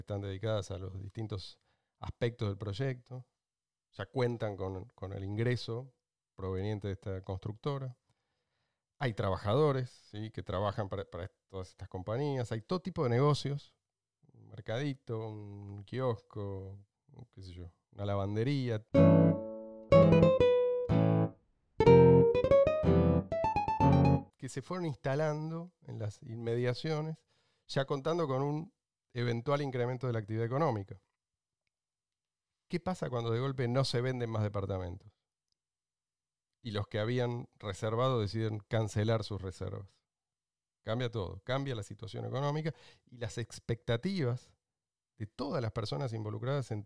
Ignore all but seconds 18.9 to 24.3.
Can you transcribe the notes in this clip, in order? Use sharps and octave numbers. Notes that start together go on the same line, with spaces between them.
G2 E3 A3 C#4 C#5
G2 E3 G#3 C#5
C5
B4
C5
B4
A2 E3 A3 C#4
A4
F2 C3 F3 A#4
B4
C5
C#5
D#5
F2 C3 E3 G3 B3
E5
A5
G#5
A5
F2 C#3 F#3 A#3 C#4 A5
G5
G#5